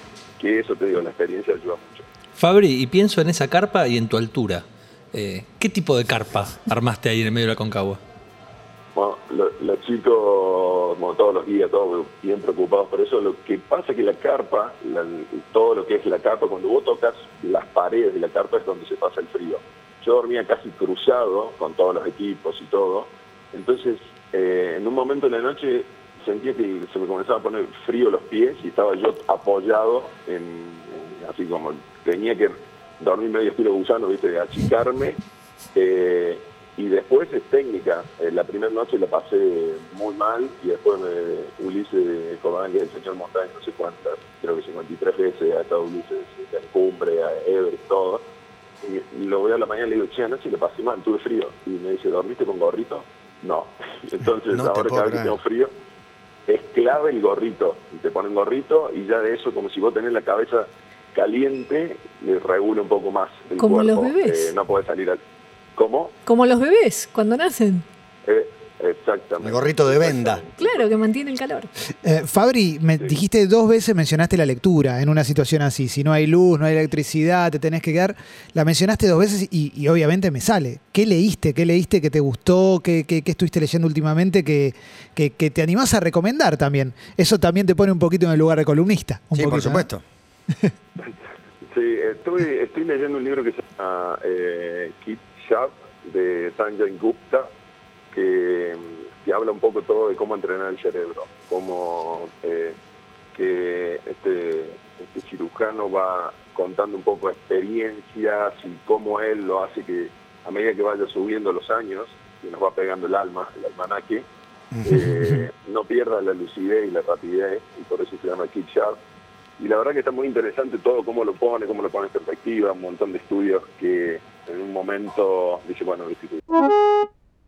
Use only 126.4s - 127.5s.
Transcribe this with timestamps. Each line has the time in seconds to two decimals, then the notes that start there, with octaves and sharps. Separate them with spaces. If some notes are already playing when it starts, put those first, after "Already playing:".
126.51 E4
126.60 C#4
126.68 G#4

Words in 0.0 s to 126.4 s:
que eso te digo, la experiencia ayuda mucho. Fabri, y pienso en esa carpa y en tu altura. Eh, ¿Qué tipo de carpa armaste ahí en el medio de la Concagua? Bueno, lo- los chicos, como todos los días, todos bien preocupados por eso. Lo que pasa es que la carpa, la- todo lo que es la carpa, cuando vos tocas las paredes de la carpa es donde se pasa el frío. Yo dormía casi cruzado con todos los equipos y todo. Entonces, eh, en un momento de la noche sentía que se me comenzaba a poner frío los pies y estaba yo apoyado en, así como tenía que dormir medio estilo gusano, viste, de achicarme. Eh, y después es técnica. Eh, la primera noche la pasé muy mal y después me, Ulises Cobán, que es el señor Montaña, no sé cuántas, creo que 53 veces ha estado Ulises en Cumbre, a Everest, todo. Y lo veo a la mañana y le digo, che, anoche le pasé mal, tuve frío. Y me dice, ¿dormiste con gorrito? No. Entonces, No ahora cada vez que tengo frío, es clave el gorrito. Y te ponen gorrito y ya de eso, como si vos tenés la cabeza caliente, le regula un poco más el Como cuerpo. los bebés. Eh, no podés salir al... ¿Cómo? Como los bebés cuando nacen. Eh, exactamente. El gorrito de venda. Claro, que mantiene el calor. Eh, Fabri, me dijiste dos veces, mencionaste la lectura en una situación así. Si no hay luz, no hay electricidad, te tenés que quedar. La mencionaste dos veces y, y obviamente me sale. ¿Qué leíste? ¿Qué leíste que te gustó? ¿Qué, qué- qué estuviste leyendo últimamente que, que- que te animás a recomendar también? Eso también te pone un poquito en el lugar de columnista. un Sí, por ¿eh? supuesto. Sí, estoy, estoy leyendo un libro que se llama eh, Keep Sharp de Sanjay Gupta, que, que habla un poco todo de cómo entrenar el cerebro, cómo eh, que este, este cirujano va contando un poco experiencias y cómo él lo hace que a medida que vaya subiendo los años, y nos va pegando el alma, el almanaque, eh, no pierda la lucidez y la rapidez, y por eso se llama Keep Sharp. Y la verdad que está muy interesante todo, cómo lo pone, cómo lo pone en perspectiva, un montón de estudios que en un momento dice, bueno, que